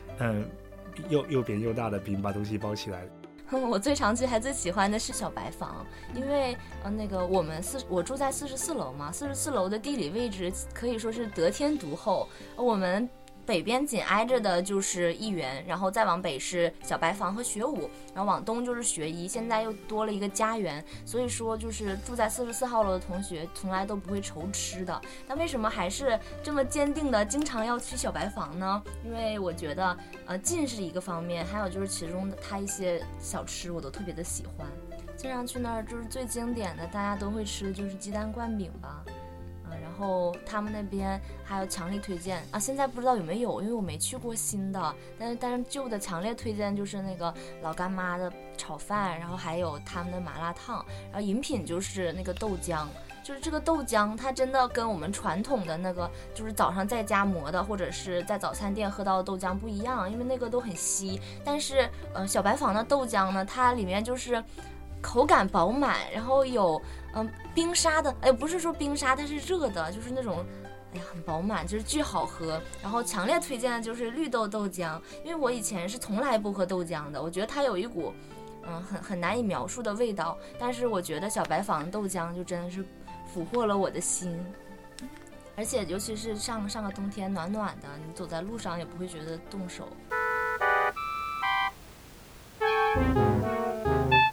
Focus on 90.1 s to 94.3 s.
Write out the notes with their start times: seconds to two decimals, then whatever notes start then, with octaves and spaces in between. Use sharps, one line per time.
90.11 A4 B4
90.61 G4 G#4 B4 D5 D#5 F#5
90.96 D6 E6
91.42 G5 B5 C6 D6
92.61 A4 G5 G#5 C#6
92.94 A1 E2 C4
93.16 D2 G#2 B2 G#4
93.42 A3 A#3 F#4
93.85 D#2 C3 G#4
94.11 A5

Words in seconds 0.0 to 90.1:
嗯又又扁又大的饼把东西包起来。我最常去还最喜欢的是小白房，因为呃那个我们四我住在四十四楼嘛，四十四楼的地理位置可以说是得天独厚，我们。北边紧挨着的就是一园，然后再往北是小白房和学武，然后往东就是学医，现在又多了一个家园，所以说就是住在四十四号楼的同学从来都不会愁吃的。那为什么还是这么坚定的经常要去小白房呢？因为我觉得，呃，近是一个方面，还有就是其中的它一些小吃我都特别的喜欢，经常去那儿就是最经典的，大家都会吃的就是鸡蛋灌饼吧。然后他们那边还有强力推荐啊，现在不知道有没有，因为我没去过新的，但是但是旧的强烈推荐就是那个老干妈的炒饭，然后还有他们的麻辣烫，然后饮品就是那个豆浆，就是这个豆浆它真的跟我们传统的那个就是早上在家磨的或者是在早餐店喝到的豆浆不一样，因为那个都很稀，但是呃小白房的豆浆呢，它里面就是。口感饱满，然后有嗯冰沙的，哎，不是说冰沙，它是热的，就是那种，哎呀，很饱满，就是巨好喝。然后强烈推荐的就是绿豆豆浆，因为我以前是从来不喝豆浆的，我觉得它有一股嗯很 很难以描述的味道。但是我觉得小白房豆浆就真的是俘获了我的心，而且尤其是上上个冬天暖暖的，你走在路上也不会觉得冻手，